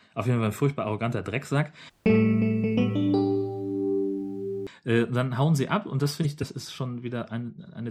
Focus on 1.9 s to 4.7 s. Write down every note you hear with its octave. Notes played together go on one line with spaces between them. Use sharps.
A2 G3 A3
A3
A3
A2 G3 B3
D4
G4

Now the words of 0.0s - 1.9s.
Auf jeden Fall ein furchtbar arroganter Drecksack.